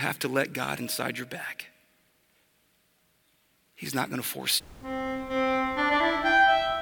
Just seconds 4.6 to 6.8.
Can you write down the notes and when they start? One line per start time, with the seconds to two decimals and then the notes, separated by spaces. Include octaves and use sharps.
4.81 C4
5.29 C4
5.77 D4
5.91 D4
6.01 E4
6.24 G5
6.48 E5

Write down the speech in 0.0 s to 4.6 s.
have to let God inside your bag. He's not going to force